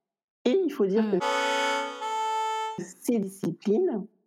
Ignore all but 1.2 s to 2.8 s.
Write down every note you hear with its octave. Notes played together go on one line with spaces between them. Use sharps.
B3 C#4 A4
A4